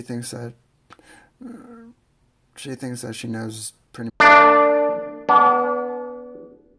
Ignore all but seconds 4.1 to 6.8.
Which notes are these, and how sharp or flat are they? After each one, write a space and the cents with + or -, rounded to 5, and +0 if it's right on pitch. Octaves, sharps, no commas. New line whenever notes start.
A3 +45 D4 +0
B3 +0 D4 -35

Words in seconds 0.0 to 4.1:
thinks that uh, she thinks that she knows pretty